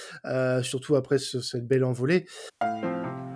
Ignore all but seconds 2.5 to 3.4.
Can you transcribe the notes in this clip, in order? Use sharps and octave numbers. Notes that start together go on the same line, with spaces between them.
A2 F5
F3 C4
C3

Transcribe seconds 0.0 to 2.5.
euh, surtout après cette belle envolée.